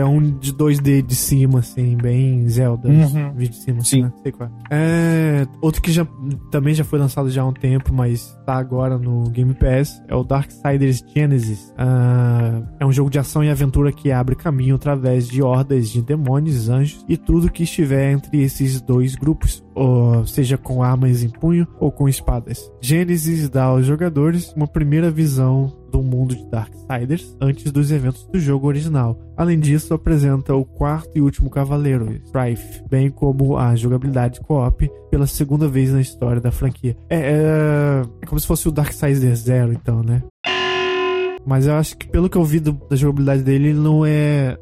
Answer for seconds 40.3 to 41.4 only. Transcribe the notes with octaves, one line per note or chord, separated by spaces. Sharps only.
F#4 F5